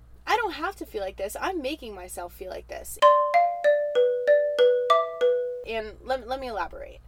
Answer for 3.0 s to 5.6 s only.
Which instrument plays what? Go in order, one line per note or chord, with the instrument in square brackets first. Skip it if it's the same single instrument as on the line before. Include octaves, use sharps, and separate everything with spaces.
[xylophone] D5 C6
F5
D5
B4
D5
B4
E5 D6
B4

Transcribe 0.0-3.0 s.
I don't have to feel like this. I'm making myself feel like this.